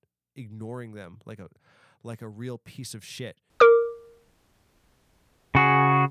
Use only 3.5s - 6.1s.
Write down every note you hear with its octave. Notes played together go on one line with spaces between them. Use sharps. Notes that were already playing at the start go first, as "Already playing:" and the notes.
A#4 D6
C#3 F#4 G#4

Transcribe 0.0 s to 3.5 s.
ignoring them like a like a real piece of shit.